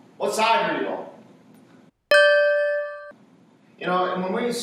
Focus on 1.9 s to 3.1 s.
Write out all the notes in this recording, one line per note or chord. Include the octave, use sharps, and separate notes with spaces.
D5 G6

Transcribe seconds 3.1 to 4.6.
You know, and when we